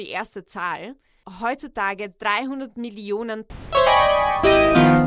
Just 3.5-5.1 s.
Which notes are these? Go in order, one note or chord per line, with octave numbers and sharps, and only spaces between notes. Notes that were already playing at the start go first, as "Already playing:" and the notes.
C5 C#5 E5
D5 D#5 G5 G#5 B5 C#6
G#1 E4 G4 D#5 A#6 D#7
D#3 F3 B3 F4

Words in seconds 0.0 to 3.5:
die erste Zahl, heutzutage 300 Millionen